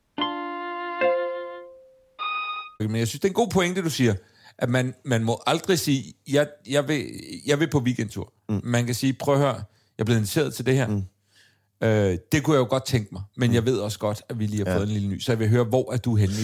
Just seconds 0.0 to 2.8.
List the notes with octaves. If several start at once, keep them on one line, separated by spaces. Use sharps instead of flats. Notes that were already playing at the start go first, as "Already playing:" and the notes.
D4 F4 C6
C5 F5
D#6